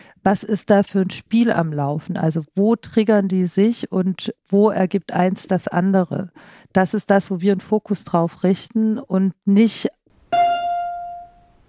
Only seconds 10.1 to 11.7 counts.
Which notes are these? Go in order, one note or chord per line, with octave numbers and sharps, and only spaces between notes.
F5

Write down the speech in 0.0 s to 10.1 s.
Was ist da für ein Spiel am Laufen? Also wo triggern die sich und wo ergibt eins das andere? Das ist das, wo wir einen Fokus drauf richten und nicht